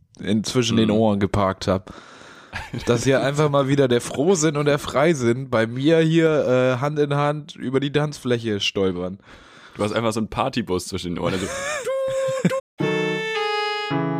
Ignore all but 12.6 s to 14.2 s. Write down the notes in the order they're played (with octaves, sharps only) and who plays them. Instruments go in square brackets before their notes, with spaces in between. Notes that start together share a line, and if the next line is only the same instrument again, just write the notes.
[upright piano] D#3 F#3 [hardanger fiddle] A4
[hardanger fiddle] G#4
[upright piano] C#3 E3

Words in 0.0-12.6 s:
in, zwischen den Mhm. Ohren geparkt habe. Dass hier einfach mal wieder der Frohsinn und der Freisinn bei mir hier äh, Hand in Hand über die Tanzfläche stolpern. Du hast einfach so einen Partybus zwischen den Ohren. Also,